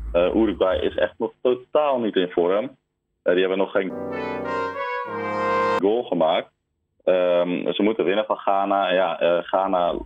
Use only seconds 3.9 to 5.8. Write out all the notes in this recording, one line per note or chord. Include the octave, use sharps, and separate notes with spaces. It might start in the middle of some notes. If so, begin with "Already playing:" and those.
Already playing: F#2 D#3 G3 B3
A4 B4
A#4 C5
B4 C#5
G#2 F3 A#3 A#4 C5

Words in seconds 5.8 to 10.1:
goal gemaakt. Um, ze moeten winnen van Ghana. Ja, Ghana